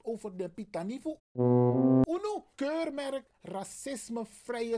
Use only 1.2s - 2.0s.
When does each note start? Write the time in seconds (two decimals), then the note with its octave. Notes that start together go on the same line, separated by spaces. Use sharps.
1.37 B2
1.73 C3